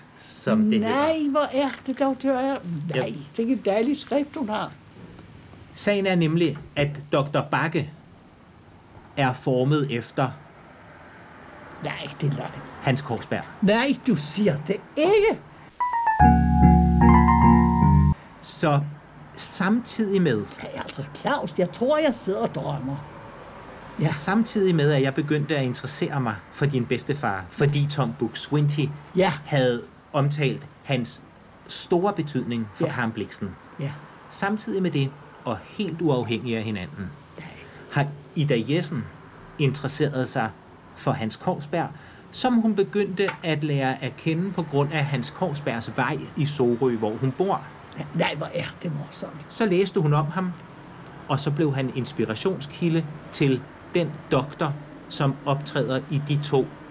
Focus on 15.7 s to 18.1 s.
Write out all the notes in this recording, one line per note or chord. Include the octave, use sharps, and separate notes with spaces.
B5
A#5
A5
D2 C#3 F3 A#3 F#5 G#5
D2 C#3 F3 A#3
D2 C#3 F3 A#3 G#5 A#5
C6
A5 B5
A#5 C6
D2 C#3 F3 A#3 A#5 C6
D#2 D3 G3